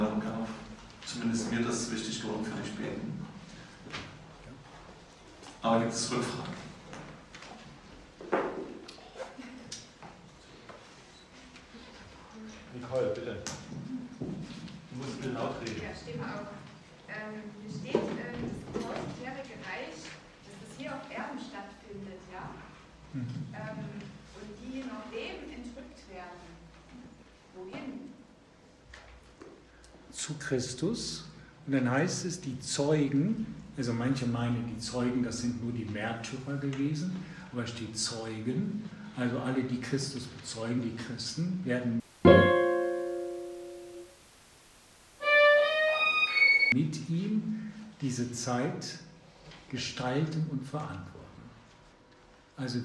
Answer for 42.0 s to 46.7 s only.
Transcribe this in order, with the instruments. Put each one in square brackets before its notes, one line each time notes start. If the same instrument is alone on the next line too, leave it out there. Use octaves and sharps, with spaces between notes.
[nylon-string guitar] F4 C5 C#5
[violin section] D5
D#5
D#6
C#7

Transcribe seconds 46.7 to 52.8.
mit ihm diese Zeit gestalten und verantworten. Also